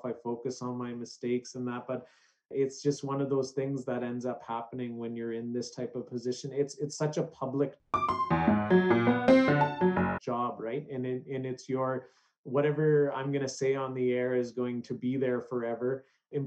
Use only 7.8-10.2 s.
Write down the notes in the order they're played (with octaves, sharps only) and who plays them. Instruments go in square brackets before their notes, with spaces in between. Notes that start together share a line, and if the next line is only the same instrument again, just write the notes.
[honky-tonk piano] D6
C6
E2
G#2
F#3
A#2
B3
C4
D3
A5
F#3
F#1